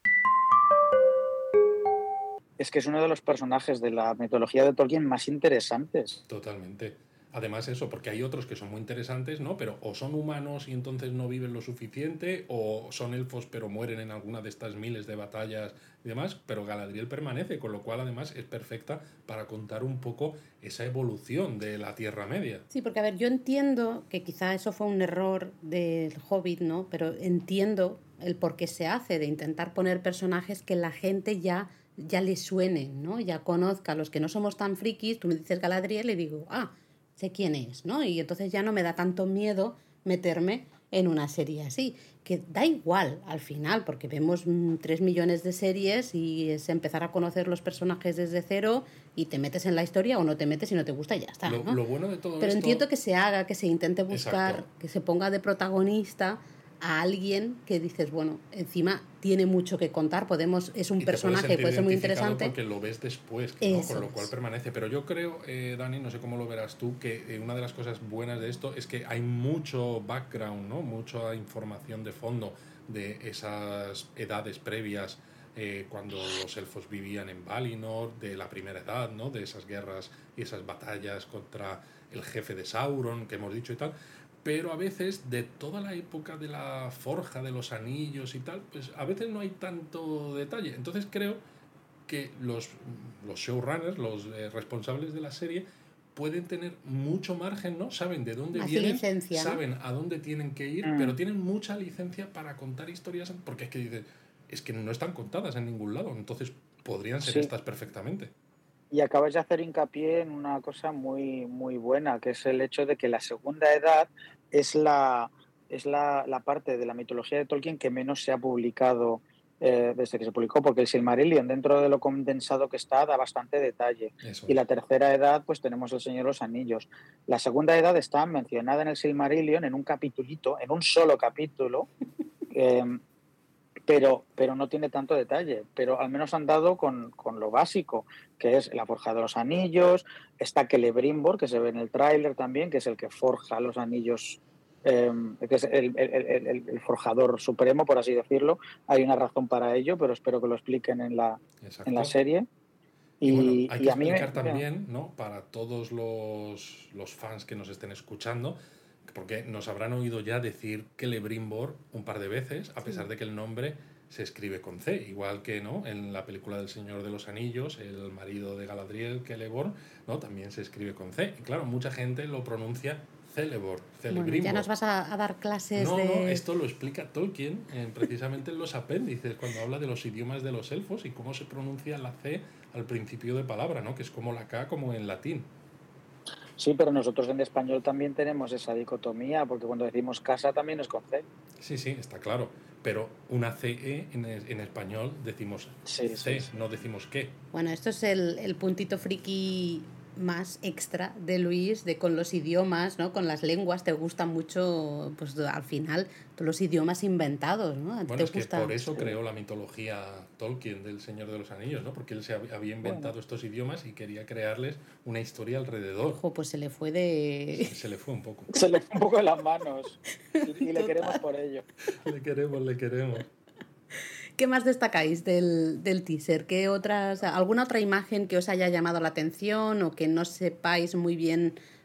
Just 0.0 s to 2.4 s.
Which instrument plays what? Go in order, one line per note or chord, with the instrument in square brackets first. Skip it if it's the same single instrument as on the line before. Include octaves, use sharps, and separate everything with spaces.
[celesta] B6
C6
D6
D5
C5
G#4
G5